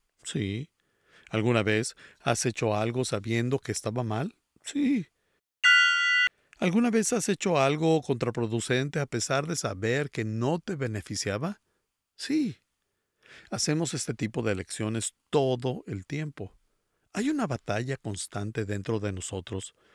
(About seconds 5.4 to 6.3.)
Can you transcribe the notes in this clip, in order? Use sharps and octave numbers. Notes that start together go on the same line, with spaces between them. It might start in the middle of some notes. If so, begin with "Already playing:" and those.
F6 F#6 B6 F7